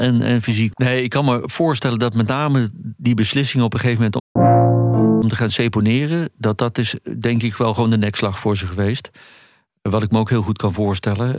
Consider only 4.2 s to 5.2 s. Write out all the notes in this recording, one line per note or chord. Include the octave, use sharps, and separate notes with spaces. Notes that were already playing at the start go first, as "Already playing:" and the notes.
A#2 F3 C#4 F4
E3 A3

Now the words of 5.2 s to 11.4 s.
om te gaan seponeren... dat dat is denk ik wel gewoon de nekslag voor ze geweest. Wat ik me ook heel goed kan voorstellen.